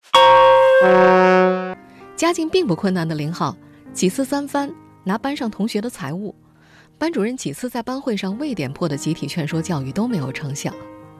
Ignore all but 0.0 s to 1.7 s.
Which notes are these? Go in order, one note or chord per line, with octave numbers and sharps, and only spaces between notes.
C5 A#5 C#6
F#3